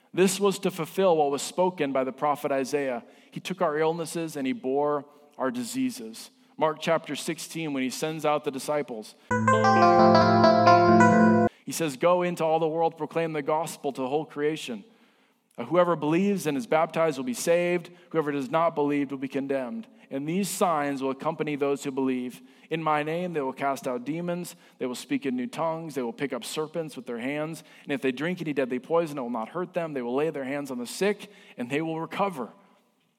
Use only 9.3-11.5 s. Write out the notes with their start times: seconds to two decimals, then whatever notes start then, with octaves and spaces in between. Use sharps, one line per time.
9.31 A2 B4
9.47 C5
9.53 A3
9.64 G4
9.76 F3
9.82 F4
9.98 A2 E4
10.15 E4
10.21 A2 F4
10.44 A2 E4
10.66 F3 F4
10.88 A2
11.00 B4
11.12 A2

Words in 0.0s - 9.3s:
This was to fulfill what was spoken by the prophet Isaiah. He took our illnesses and he bore our diseases. Mark chapter 16, when he sends out the disciples,